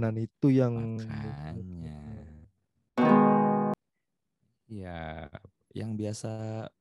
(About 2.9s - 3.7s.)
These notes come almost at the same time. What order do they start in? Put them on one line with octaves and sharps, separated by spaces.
B2 D#3 B3 G#3